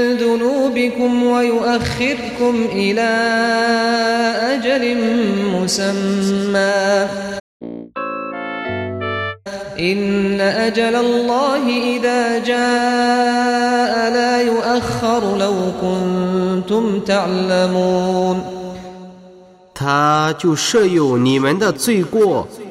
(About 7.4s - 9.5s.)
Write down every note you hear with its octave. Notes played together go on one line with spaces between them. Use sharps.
A#1
A1 C5 C#5 E6
A4 F5
G2 B2 E5
A4 D5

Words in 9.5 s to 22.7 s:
إن أجل الله إذا جاء لا يؤخر لو كنتم تعلمون 他就赦宥你们的罪过，